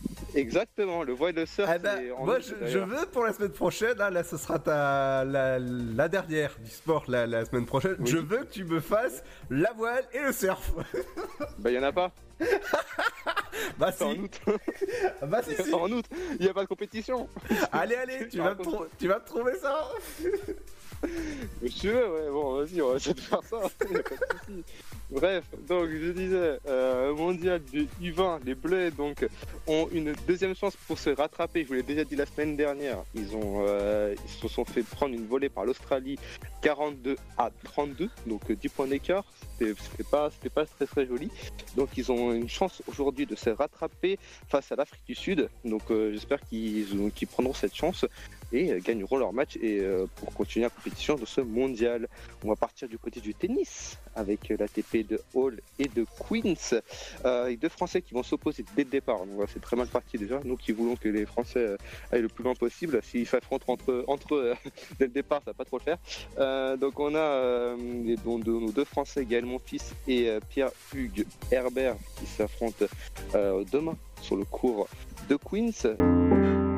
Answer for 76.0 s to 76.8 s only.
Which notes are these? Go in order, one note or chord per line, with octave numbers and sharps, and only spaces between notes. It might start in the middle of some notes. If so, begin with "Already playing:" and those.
Already playing: F2 D3
G3